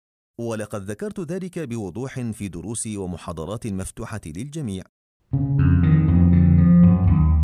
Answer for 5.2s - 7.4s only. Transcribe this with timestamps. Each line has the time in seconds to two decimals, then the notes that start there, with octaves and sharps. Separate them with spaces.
5.33 C#3
5.58 F2
5.83 D#3
6.08 F2
6.33 D3
6.58 F3
6.83 F#2
7.07 D#2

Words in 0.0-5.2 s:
ولقد ذكرت ذلك بوضوح في دروسي ومحاضرات مفتوحة للجميع.